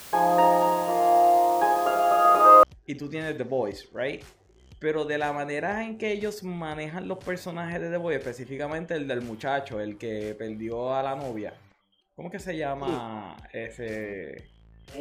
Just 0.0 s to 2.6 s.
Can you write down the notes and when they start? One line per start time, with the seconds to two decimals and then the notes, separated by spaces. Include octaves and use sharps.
0.13 F3 G#3 D#4 G#5
0.38 A#5
0.63 A#5
0.87 A#3 F4
1.61 G#3 F4 G#5
1.86 F5
2.11 D#5
2.25 F5
2.35 G#3 D#4 D#5
2.45 C5